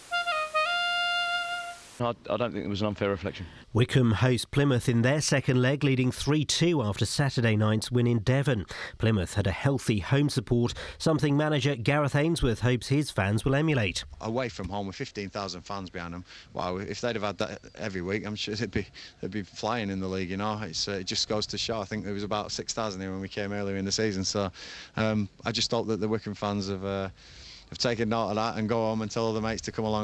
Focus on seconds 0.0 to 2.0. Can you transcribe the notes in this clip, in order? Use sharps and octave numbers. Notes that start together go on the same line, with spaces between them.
F5
F5
D#5
D#5
F5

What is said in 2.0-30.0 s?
I, I don't think it was an unfair reflection. Wycombe host Plymouth in their second leg, leading 3 2 after Saturday night's win in Devon. Plymouth had a healthy home support, something manager Gareth Ainsworth hopes his fans will emulate. away from home with 15,000 fans behind them. Wow, if they'd have had that every week, I'm sure they'd be they'd be flying in the league. You know, it's, uh, it just goes to show. I think there was about 6,000 here when we came earlier in the season. So um, I just hope that the Wycombe fans have. Uh, have taken note of that and go home and tell the mates to come along